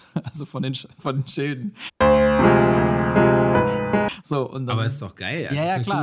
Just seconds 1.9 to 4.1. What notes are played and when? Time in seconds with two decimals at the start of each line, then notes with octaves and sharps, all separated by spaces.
2.00 D2 C5
2.39 C3 F3 G#3
2.77 D2
3.16 C3 F3 G#3
3.54 G#2 B4
3.93 G#3